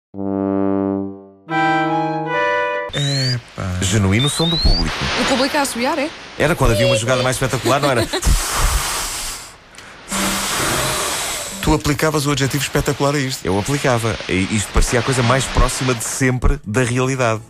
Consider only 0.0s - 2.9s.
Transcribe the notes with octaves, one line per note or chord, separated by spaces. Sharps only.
G2
D#3 E4 G5
G#5
B4 D5